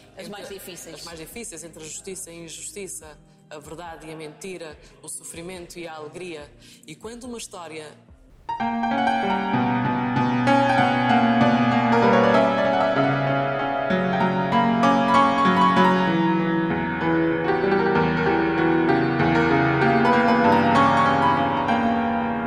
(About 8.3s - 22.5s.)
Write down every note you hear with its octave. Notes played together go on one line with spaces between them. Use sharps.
A#5
A#3 G5
G5
C#4
F#5
G5
G3
A#5
B2
B2
B2
C#4
G5
B2 F#5
A#3 F#5
B2 D5
A#3
A#4
G3 B4
C#5
D5
C#4 E5
D5
C#4
F#5
E5
C#3 E5
F#5
C#4
C#4
F#3
G5
F#3 A#5
A#3 B5
C#4 D6
B5
C#4 C#6
C#6
F#3
B5
C#6
F#3 B5
A#5
E3
E3
E2
E3 B4
E3
F#4
G4
G3
G4
A#4
G4
E2 A#4
A#4
E3 G4
E3 F#4
C#3 G4
E2
A#4
C#3
A#3 G4
B4
A#3
B4
G2
A#5
C#4 C#6
D6
C#6
C#4
B5
C#4
A#5
A#3 G5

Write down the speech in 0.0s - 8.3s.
As entre- mais difíceis. As mais difíceis, entre a justiça e a injustiça, a verdade e a mentira, o sofrimento e a alegria. E quando uma história